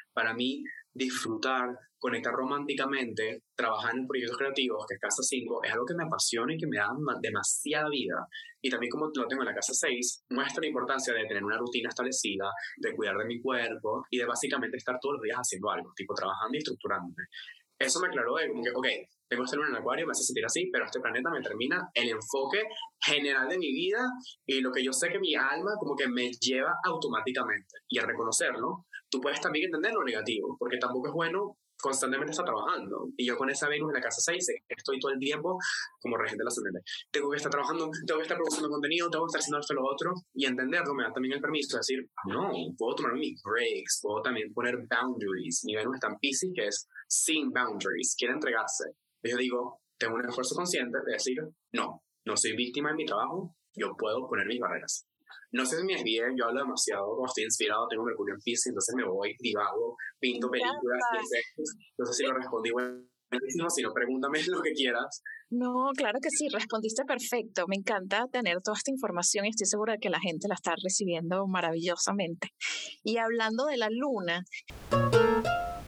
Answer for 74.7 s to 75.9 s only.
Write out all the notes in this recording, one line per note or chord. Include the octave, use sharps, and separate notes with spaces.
A#2 C#5
A3 A#3 A#4
E5 F5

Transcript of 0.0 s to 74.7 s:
Para mí, disfrutar, conectar románticamente, trabajar en proyectos creativos, que es casa 5, es algo que me apasiona y que me da demasiada vida. Y también como lo tengo en la casa 6, muestra la importancia de tener una rutina establecida, de cuidar de mi cuerpo y de básicamente estar todos los días haciendo algo, tipo trabajando y estructurándome eso me aclaró de como que, ok, tengo que estar en acuario, me hace sentir así, pero este planeta me termina el enfoque general de mi vida y lo que yo sé que mi alma como que me lleva automáticamente. Y al reconocerlo, tú puedes también entender lo negativo, porque tampoco es bueno constantemente estar trabajando. Y yo con esa Venus en la casa 6, estoy todo el tiempo como regente de la ascendente. Tengo que estar trabajando, tengo que estar produciendo contenido, tengo que estar haciendo esto lo otro. Y entenderlo me da también el permiso de decir, no, puedo tomar mis breaks, puedo también poner boundaries. Mi Venus está en Pisces, que es sin boundaries, quiere entregarse. Yo digo, tengo un esfuerzo consciente de decir, no, no soy víctima de mi trabajo, yo puedo poner mis barreras. No sé si me desvíe, yo hablo demasiado, cuando estoy inspirado, tengo Mercurio en Pisces, entonces me voy, divago, pinto películas, no sé si lo respondí buenísimo, si no, pregúntame lo que quieras. No, claro que sí, respondiste perfecto. Me encanta tener toda esta información y estoy segura de que la gente la está recibiendo maravillosamente. Y hablando de la luna,